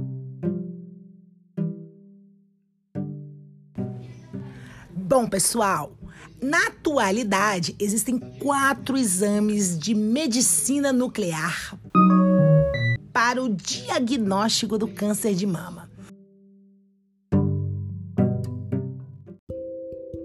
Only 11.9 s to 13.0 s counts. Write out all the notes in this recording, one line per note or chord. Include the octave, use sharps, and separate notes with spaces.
F#3 D#4 D#6
C#5
D#3
C#2
A#2 B6